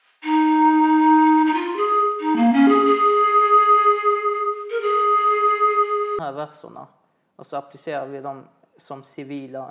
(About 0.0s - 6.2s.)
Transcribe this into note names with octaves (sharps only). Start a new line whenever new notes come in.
D#4
D#4
F4
G#4
D#4
A#3
C#4
G#4
G#4
A#4
G#4